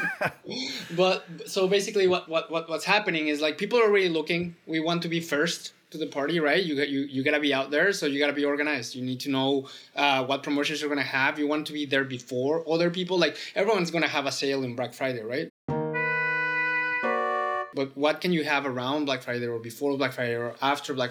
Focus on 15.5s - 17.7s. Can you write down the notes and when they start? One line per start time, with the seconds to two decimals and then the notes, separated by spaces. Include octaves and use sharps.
15.68 D#3 A#3 D#4
15.95 B4
17.03 A#3 F#4 C5 D5